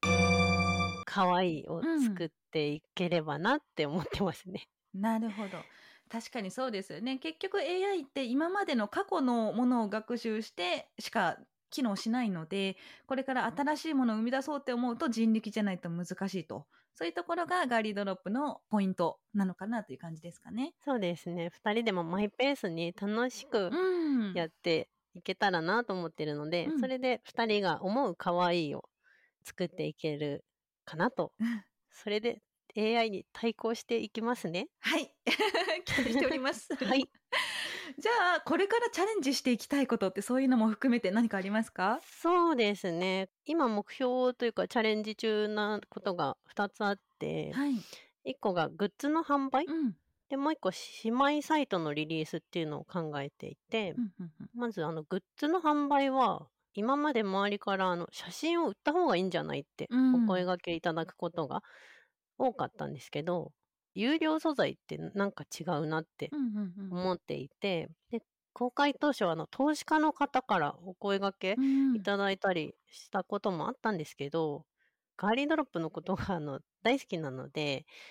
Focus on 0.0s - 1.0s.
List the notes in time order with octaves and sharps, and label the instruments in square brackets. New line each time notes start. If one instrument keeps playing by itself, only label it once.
[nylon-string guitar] F#2 E3 F3 [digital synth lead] D6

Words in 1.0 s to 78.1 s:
可愛いを作っていければなって思ってますね。なるほど。確かにそうですよね。結局 AI って今までの過去のものを学習してしか 機能しないので、これから新しいものを生み出そうって思うと人力じゃないと難しいと。そういうところがガーリードロップのポイントなのかなという感じですかね。そうですね。二人でもマイペースに楽しくうん。やっていけたらなと思ってるので、うんそれで二人が思う可愛いを作っていけるかなと。それで AI に対抗していきますね。はい。期待しております。はい。じゃあ、これからチャレンジしていきたいことってそういうのも含めて何かありますか？そうですね。今目標というかチャレンジ中なことが2つあって、はい。1個がグッズの販売、うん。で、もう1個姉妹サイトのリリースっていうのを考えていて、うんうんうんまずあのグッズの販売は、今まで周りからあの写真を売った方がいいんじゃないってうんお声掛けいただくことが 多かったんですけど、有料素材ってなんか違うなってうんうんうん。思っていて、で、公開当初はあの投資家の方からお声掛けうん。いただいたりしたこともあったんですけど、ガーリードロップのことがあの大好きなので、